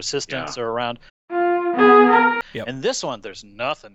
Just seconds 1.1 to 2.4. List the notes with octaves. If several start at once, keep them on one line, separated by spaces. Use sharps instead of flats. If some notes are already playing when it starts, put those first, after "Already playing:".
F4
B3 G#4
A#4